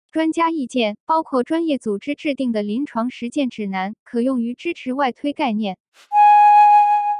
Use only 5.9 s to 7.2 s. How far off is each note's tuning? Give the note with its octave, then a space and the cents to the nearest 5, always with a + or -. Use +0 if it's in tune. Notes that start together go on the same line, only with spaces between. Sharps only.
G#5 +0